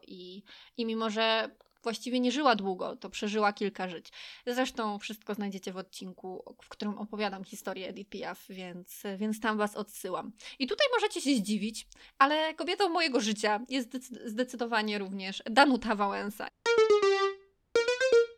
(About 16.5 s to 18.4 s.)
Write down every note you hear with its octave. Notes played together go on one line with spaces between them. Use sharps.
A#4
A4
G#4
G4
A#4
B4
C5
A#4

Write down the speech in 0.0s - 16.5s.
I, i mimo, że właściwie nie żyła długo, to przeżyła kilka żyć. Zresztą wszystko znajdziecie w odcinku, w którym opowiadam historię Edith Piaf, więc, więc tam Was odsyłam. I tutaj możecie się zdziwić, ale kobietą mojego życia jest zdecydowanie również Danuta Wałęsa.